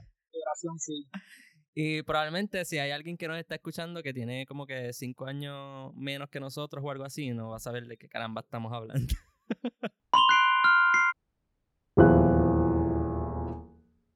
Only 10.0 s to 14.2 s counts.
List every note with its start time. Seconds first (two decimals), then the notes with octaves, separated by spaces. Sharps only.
10.14 B5 C6 F7 G7
10.29 F#6 C7 D7
10.64 F6
10.94 C7
11.97 D#1 E2 E3 F3 F#6